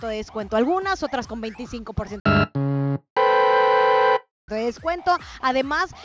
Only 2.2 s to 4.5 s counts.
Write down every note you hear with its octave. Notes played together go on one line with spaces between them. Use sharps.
D2 G2 G#3 E5 E6 F6
C#3
A4 B4 C5 G5 B5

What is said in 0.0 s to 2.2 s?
de descuento algunas, otras con 25%